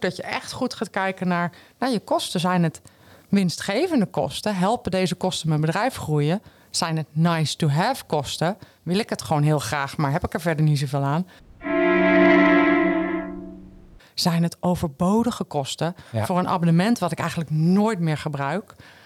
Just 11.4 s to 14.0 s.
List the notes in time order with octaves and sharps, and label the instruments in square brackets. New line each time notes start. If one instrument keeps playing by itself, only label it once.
[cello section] F3 F#3 D4 E4 F4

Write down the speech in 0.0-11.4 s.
Dat je echt goed gaat kijken naar... Nou, je kosten zijn het winstgevende kosten. Helpen deze kosten mijn bedrijf groeien? Zijn het nice to have kosten? Wil ik het gewoon heel graag, maar heb ik er verder niet zoveel aan?